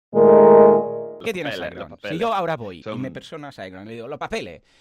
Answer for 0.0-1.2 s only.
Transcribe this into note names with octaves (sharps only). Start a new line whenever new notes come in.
A#2 D#3 G#3 A3 A#4